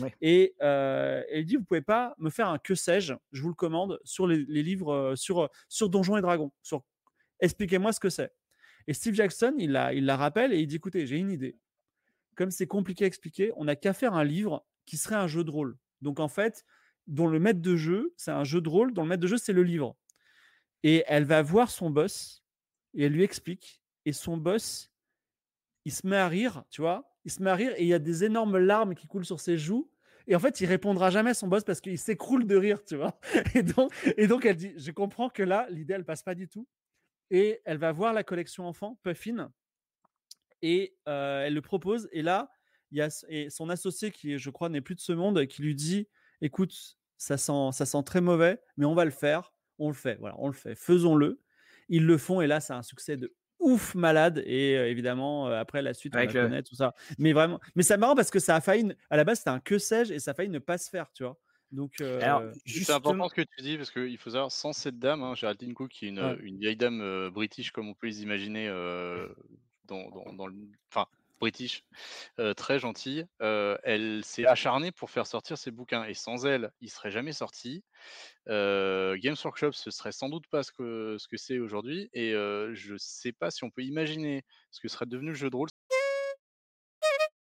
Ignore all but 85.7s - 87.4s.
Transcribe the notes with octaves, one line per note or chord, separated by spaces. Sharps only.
C5
C#5
D#5
C#5
D#5